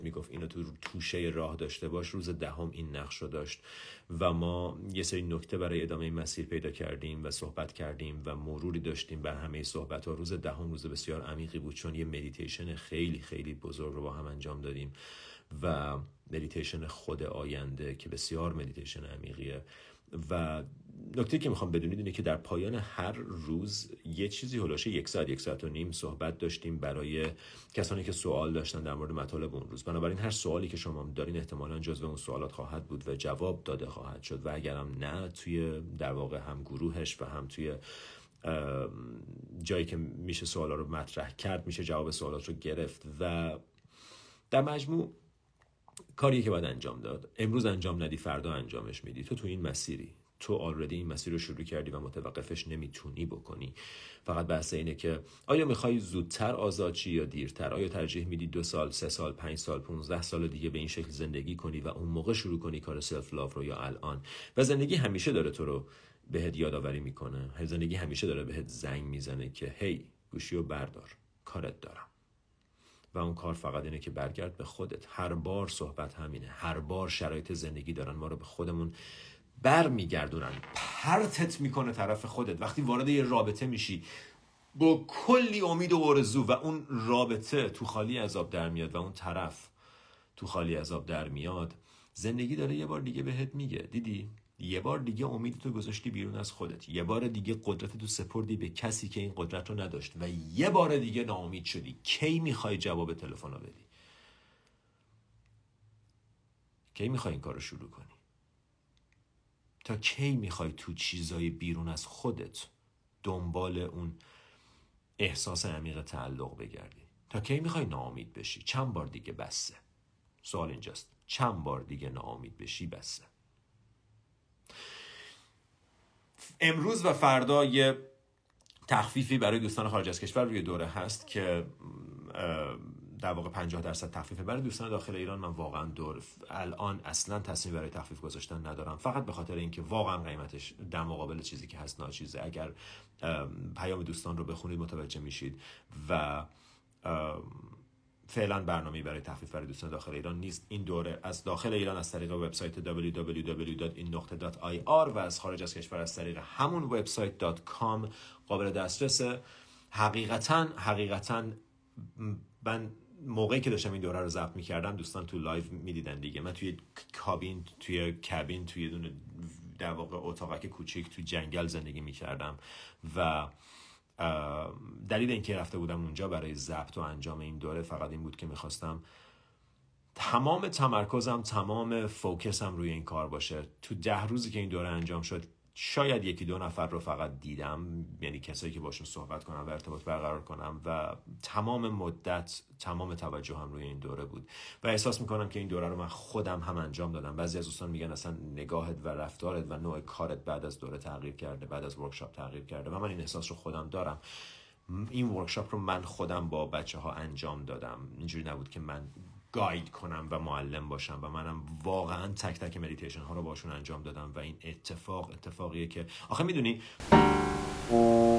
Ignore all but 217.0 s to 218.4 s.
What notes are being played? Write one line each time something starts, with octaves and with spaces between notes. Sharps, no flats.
D2 G3 A#5
A#2